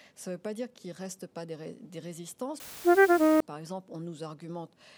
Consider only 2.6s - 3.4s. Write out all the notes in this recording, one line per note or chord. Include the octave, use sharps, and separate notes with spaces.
F4
G4
F4
D#4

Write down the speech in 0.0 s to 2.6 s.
Ça ne veut pas dire qu'il ne reste pas des, des résistances.